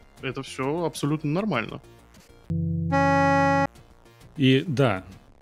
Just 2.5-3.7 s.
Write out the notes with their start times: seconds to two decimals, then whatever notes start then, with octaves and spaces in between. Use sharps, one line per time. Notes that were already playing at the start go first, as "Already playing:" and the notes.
Already playing: F#2 C#3 E3
2.92 C#4